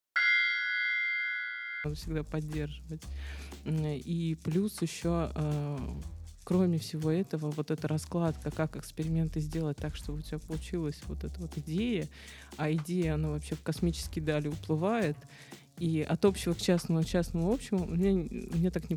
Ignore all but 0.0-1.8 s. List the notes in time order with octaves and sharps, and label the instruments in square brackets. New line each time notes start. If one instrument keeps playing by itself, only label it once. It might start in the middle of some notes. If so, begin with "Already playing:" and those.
[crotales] F6 F#6 G#6 B6 C7